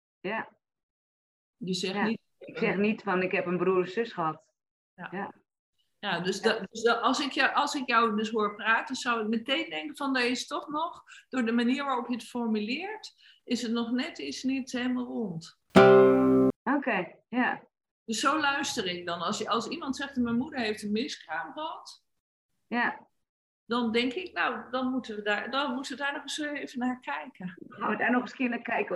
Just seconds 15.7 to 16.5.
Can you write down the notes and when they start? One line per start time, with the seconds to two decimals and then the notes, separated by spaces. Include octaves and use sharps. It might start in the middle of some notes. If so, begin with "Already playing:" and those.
15.76 C2 C3 G3 C4 G4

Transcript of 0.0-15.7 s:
Ja. Je zegt Ja. niet... Ik zeg niet van ik heb een broer of zus gehad. Ja, dus, dat- dus dat- als, ik jou, als ik jou dus hoor praten, zou ik meteen denken van, er is toch nog, door de manier waarop je het formuleert, is het nog net iets niet helemaal rond.